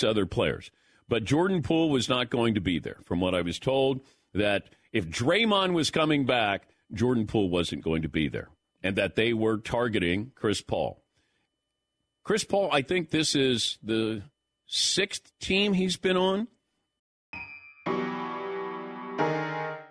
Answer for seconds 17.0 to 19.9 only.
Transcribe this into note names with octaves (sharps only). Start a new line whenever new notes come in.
D7 D#7
B2 E3 F#3 G3
D3 D#3 G#4 A#4